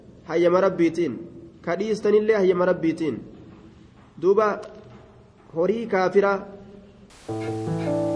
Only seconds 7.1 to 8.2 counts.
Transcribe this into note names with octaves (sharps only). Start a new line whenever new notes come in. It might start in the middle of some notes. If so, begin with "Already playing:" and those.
A2
A2
E3
D4